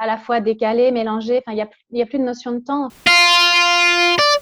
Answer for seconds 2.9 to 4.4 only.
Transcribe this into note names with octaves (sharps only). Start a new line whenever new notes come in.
F4
D5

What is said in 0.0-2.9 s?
la fois décalé, mélangé. Enfin, il n'y a, a, plus de notion de temps en